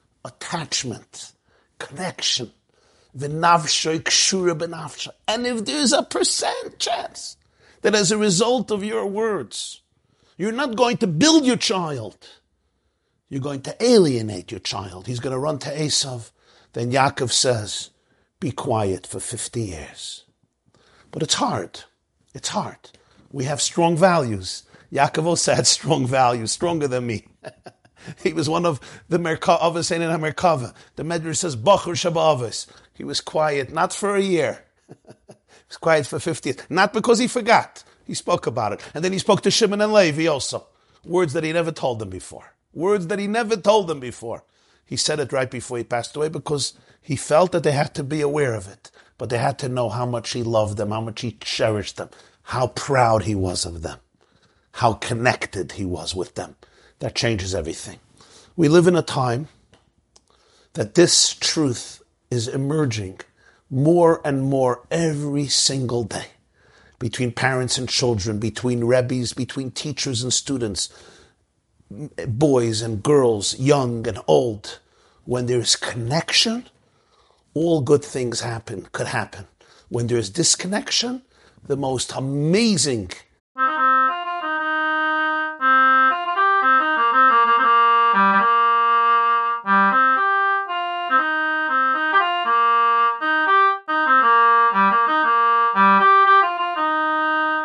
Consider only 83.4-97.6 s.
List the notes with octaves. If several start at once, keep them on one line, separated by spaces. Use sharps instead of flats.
C4
D#4
C4
F4
F4
D#4
D#4
C4
F4
F4
G4
C4
D#4
A#3
C4
A#3
A#3
C4
A#3
G3
G3
A#3
G3
C4
G4
F4
C4
D#4
C4
D#4
G4
F4
A#3
D#4
G4
D#4
C4
A#3
G3
A#3
D#4
A#3
G3
G4
G4
F4
F4
D#4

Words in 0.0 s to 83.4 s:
attachment, connection. And if there's a percent chance that as a result of your words, you're not going to build your child, you're going to alienate your child. He's going to run to Esav. Then Yaakov says, be quiet for 50 years. But it's hard. It's hard. We have strong values. Yaakov also had strong values, stronger than me. he was one of the Merkavas in Merkava. The Medrash says, Bachur Shabavas. He was quiet, not for a year. He was quiet for 50 years. Not because he forgot. He spoke about it. And then he spoke to Shimon and Levi also. Words that he never told them before. Words that he never told them before. He said it right before he passed away because he felt that they had to be aware of it. But they had to know how much he loved them, how much he cherished them, how proud he was of them, how connected he was with them. That changes everything. We live in a time that this truth is emerging more and more every single day between parents and children, between rebbes, between teachers and students, boys and girls, young and old. When there's connection, all good things happen, could happen. When there's disconnection, the most amazing